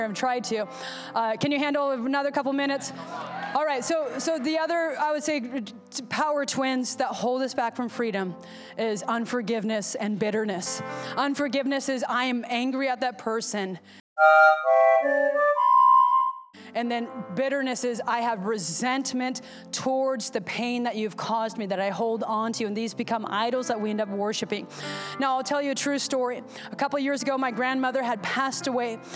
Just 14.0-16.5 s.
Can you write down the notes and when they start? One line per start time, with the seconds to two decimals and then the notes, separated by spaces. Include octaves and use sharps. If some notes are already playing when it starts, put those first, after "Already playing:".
14.19 D#5 G5 D#6 F6
14.64 C5 E5 G5 C#6
15.02 C#4 C#5 D5
15.34 D5 D6
15.56 B5 C6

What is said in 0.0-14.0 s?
I'm trying to. Uh, can you handle another couple minutes? All right, so, so the other I would say, power twins that hold us back from freedom is unforgiveness and bitterness. Unforgiveness is I am angry at that person.